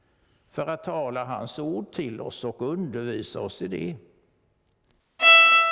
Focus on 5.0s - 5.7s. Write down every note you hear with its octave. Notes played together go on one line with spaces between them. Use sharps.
E5